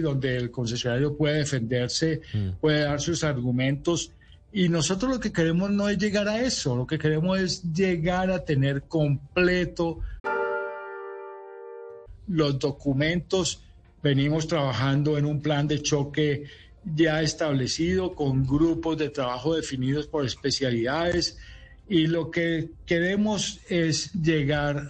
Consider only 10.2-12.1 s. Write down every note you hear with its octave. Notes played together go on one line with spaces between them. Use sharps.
G4 A#4 D5 A5 E6 F6